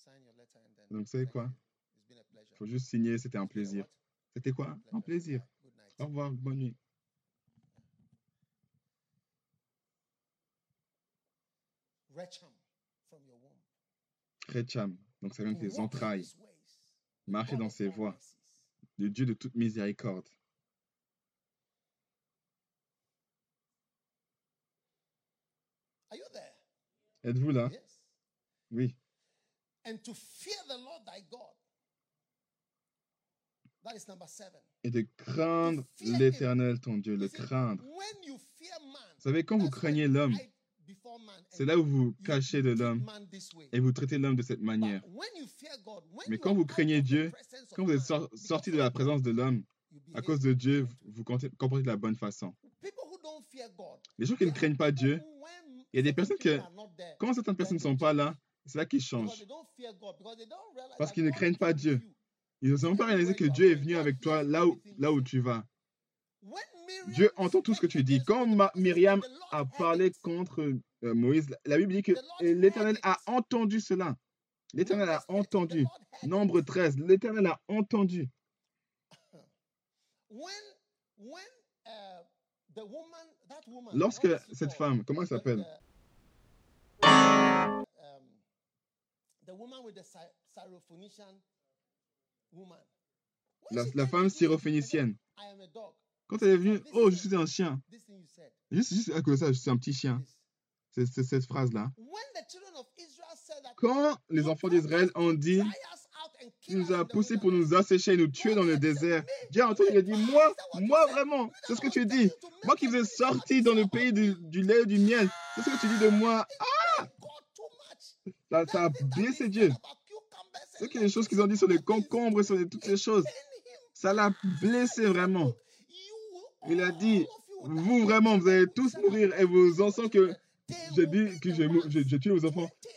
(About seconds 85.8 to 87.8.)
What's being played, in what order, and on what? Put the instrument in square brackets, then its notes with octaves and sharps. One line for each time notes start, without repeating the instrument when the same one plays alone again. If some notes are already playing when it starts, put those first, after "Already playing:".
[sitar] D#3 F#3 D#4 [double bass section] G#3 C4 [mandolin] A4 D5 C#6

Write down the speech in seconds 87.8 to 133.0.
um, La, femme syrophénicienne. Quand elle est venue, oh, je suis un chien. Juste, juste à cause de ça, je suis un petit chien. This. C'est cette phrase-là. When the children of Israel said that Quand les "You enfants d'Israël ont dit, nous the poussés pour wilderness." nous assécher et nous tuer dans le désert. Dieu a entendu, il a dit, moi, moi vraiment, c'est ce que tu dis. Moi qui vous ai sorti dans le pays du, du lait et du miel, c'est ce que tu dis de moi. Ah, ça, a blessé Dieu. C'est que les choses qu'ils ont dit sur les concombres, sur les- toutes ces choses, ça l'a blessé vraiment. Il a dit, vous vraiment, vous allez tous mourir et vos enfants que j'ai dit que j'ai tué vos enfants.